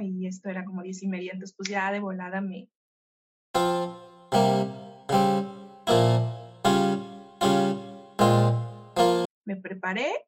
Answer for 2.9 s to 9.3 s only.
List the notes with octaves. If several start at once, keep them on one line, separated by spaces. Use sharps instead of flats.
F3 C4 F4
C3 G3 A#3
C#3 G3 C4
A#2 F3 A#3 E4
C#3 G3 C#4 F4
C#3 G3 C#4 F4
A#2 G#3 C4 F4
F3 A#3 F4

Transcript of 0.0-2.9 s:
Y esto era como 10 y media, entonces pues ya de volada me,